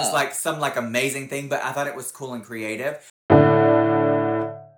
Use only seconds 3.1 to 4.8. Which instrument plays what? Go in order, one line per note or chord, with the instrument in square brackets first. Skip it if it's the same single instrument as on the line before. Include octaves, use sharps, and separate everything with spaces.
[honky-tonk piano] A2 D3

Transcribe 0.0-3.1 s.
was like some like amazing thing, but I thought it was cool and creative.